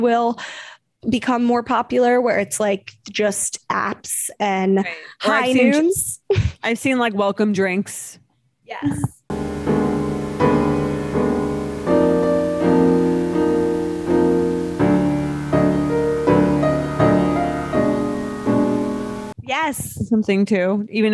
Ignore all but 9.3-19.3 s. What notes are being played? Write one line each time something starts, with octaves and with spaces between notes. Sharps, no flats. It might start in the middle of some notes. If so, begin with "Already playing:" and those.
Already playing: D#2 D3 G#3 B3
D#2 D3 G#3 B3
D#2 D3 G#3 B3 B4
D#2 D3 G#3 B3
F2 F3 A#3 D#4 D5
D5
F2 F3 A#3 D#4
F2 F3 A#3 D#4
F2 F3 A#3 D#4
D2 D3 F#3 D4
D2 D3 F#3 D4 D#5
A#4
D2 D3 F#3 D4 B4
D#5
D2 D3 F#3 D4 D#5
F5
B2 G#3 D4 D#5
B2 G#3 D4